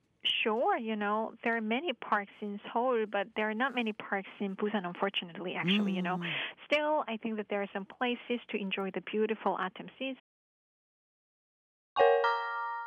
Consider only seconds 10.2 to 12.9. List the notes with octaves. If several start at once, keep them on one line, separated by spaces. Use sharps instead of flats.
A#4 C#5 F#5 G#5 C#6
A#5 D6 F6 A#6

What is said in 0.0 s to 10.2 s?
Sure, you know, there are many parks in Seoul, but there are not many parks in Busan, unfortunately, actually, you know. Mm. Still, I think that there are some places to enjoy the beautiful autumn season.